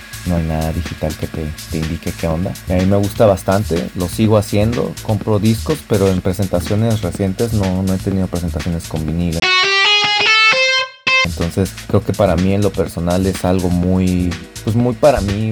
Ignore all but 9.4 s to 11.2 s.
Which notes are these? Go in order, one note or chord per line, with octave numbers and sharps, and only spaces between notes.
F#4
G4
G#4
G#4
G#4
A4
C5
C5